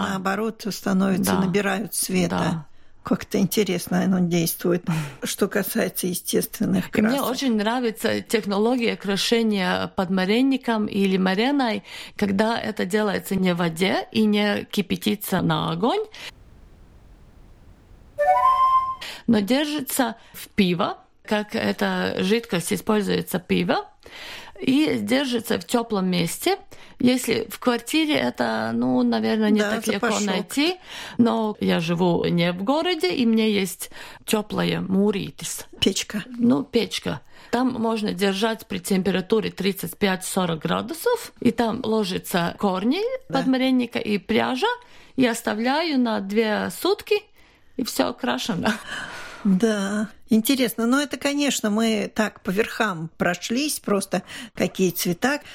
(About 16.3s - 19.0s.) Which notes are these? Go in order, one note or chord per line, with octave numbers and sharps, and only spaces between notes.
D5
F#5
B5
C6